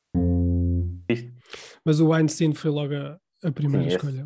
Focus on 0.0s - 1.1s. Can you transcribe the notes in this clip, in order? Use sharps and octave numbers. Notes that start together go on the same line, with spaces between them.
F2